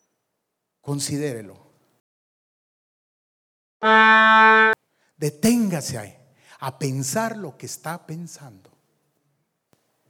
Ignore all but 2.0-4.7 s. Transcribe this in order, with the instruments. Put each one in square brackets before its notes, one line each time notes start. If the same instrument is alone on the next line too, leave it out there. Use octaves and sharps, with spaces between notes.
[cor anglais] A3 [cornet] A4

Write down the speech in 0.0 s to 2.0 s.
considérelo,